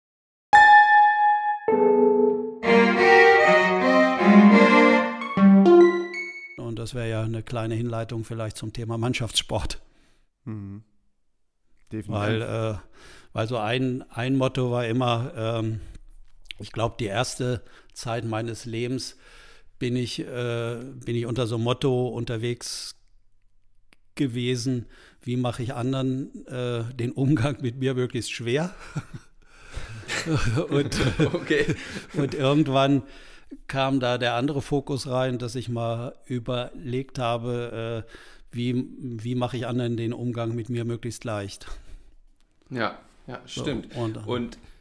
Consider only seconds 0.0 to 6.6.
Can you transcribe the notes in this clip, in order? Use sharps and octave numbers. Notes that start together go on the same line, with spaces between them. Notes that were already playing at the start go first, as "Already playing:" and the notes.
G#5 A6
B3 G#4 A4
G3 A#3 F4
F#4 G4 A#4
F#3 F#4 D#5
C4 D#5
G3 G#3 F4 F#4
A#3 D4 C5
C#6
G3
F4
B6
C#7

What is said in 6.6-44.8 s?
Und das wäre ja eine kleine Hinleitung vielleicht zum Thema Mannschaftssport. Mhm. Definitiv. Weil, äh, weil so ein, ein Motto war immer, ähm, ich glaube, die erste Zeit meines Lebens bin ich, äh, bin ich unter so einem Motto unterwegs gewesen, wie mache ich anderen äh, den Umgang mit mir möglichst schwer. und, okay. und irgendwann kam da der andere Fokus rein, dass ich mal überlegt habe, äh, wie, wie mache ich anderen den Umgang mit mir möglichst leicht. Ja, ja, stimmt. So, und, und,